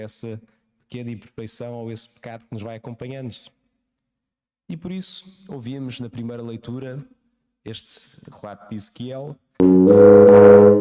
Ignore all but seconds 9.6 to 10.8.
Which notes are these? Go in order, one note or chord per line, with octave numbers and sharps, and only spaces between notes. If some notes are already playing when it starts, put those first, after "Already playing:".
Already playing: F#2
G#2 B4
G#2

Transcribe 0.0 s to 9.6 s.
a essa pequena imperfeição ou esse pecado que nos vai acompanhando. E por isso ouvimos na primeira leitura este relato de Ezequiel